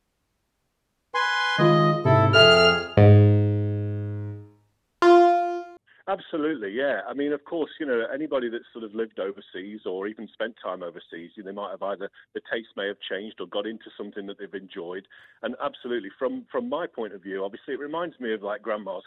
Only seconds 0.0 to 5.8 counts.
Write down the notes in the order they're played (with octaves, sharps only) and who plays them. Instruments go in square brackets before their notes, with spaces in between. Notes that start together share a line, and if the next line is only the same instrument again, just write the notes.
[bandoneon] B4 G#5 C6
[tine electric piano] D#3 G#3 F4 [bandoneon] D#5
[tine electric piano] G#2 C3 [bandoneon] E4 A4
[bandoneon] F2 G#4 [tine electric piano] A4 E5 [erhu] F6
[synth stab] G#2
F4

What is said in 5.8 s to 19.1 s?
Absolutely, yeah. I mean, of course, you know, anybody that's sort of lived overseas or even spent time overseas, you know, they might have either the taste may have changed or got into something that they've enjoyed. And absolutely, from from my point of view, obviously, it reminds me of like grandma's